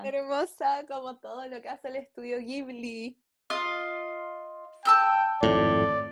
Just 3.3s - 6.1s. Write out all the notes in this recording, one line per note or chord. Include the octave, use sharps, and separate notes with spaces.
F4 D#5 F5
G5 A5 E6 G6
G#1 F2 A2 D5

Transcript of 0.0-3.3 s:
Hermosa como todo lo que hace el estudio Ghibli.